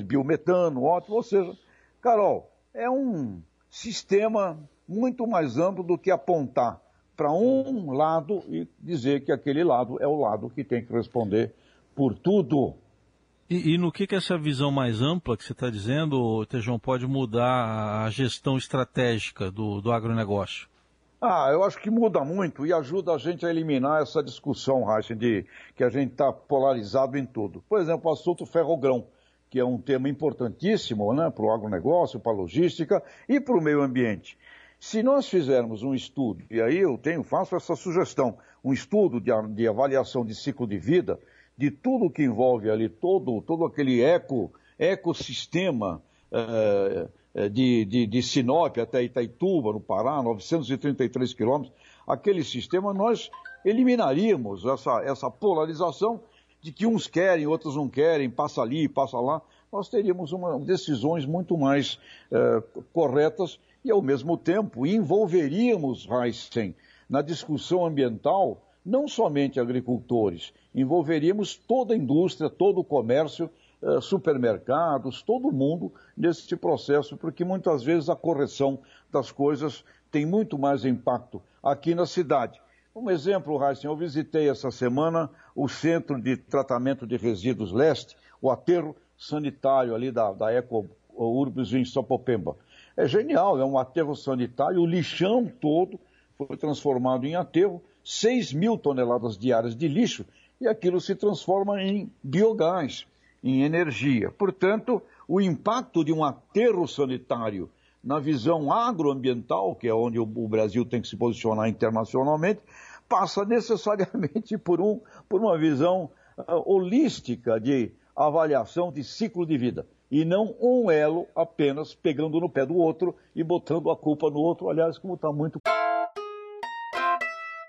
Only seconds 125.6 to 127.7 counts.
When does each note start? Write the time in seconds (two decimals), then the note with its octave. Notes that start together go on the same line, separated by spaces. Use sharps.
125.66 E4 A4 F5 C6
126.16 G#4
126.63 A#5
126.93 C4 F4 E5
127.21 E5